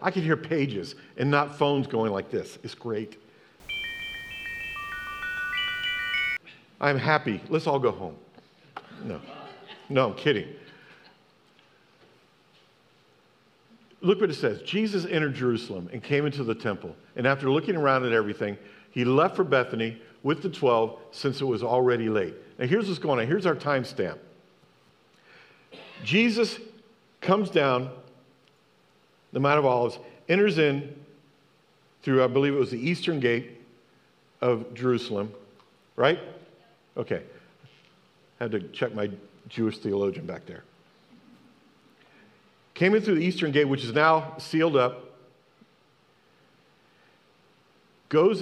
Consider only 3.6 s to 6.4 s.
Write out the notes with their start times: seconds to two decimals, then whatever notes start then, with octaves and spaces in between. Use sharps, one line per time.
3.69 D7 G7
3.84 A#6
4.00 D7 G7
4.14 A#6
4.31 E7 G7
4.46 A#6
4.61 E7 G7
4.76 D6
4.92 F#6 A#6
5.07 D6
5.22 F#6 A#6
5.37 F#6
5.53 B6 D7 F#7
5.68 F#6
5.84 B6 D7 F#7
5.99 A#6
6.14 C#7 F#7